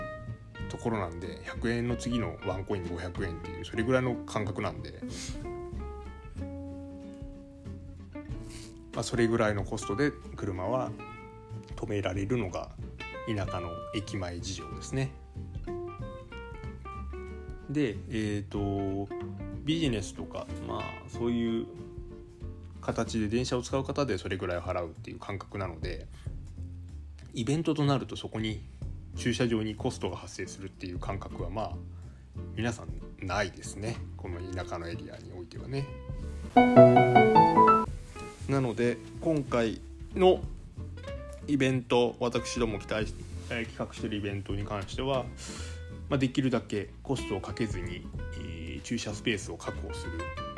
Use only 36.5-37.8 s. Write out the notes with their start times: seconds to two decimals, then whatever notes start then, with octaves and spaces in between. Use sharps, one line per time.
36.56 B3 F#5
36.76 B2 E5
36.96 B2 F#5
37.15 A3 F#5
37.35 E3 A5
37.56 A3 B5
37.67 E6